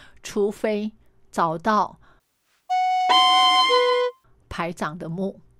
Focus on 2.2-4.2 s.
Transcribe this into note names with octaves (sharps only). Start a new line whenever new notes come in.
F#5
C6
B4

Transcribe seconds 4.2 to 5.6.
排长的墓，